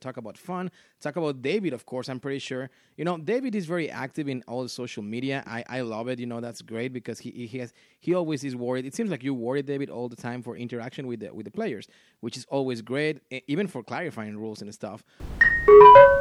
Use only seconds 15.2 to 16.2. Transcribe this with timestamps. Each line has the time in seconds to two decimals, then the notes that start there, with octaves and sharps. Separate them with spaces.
15.41 A#6
15.68 G#4
15.81 B5
15.95 C#5